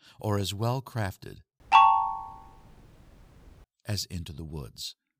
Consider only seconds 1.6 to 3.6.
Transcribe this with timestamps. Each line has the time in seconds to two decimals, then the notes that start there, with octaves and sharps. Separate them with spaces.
1.72 G5 A5 A#5 C#6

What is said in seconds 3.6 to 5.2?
as Into the Woods.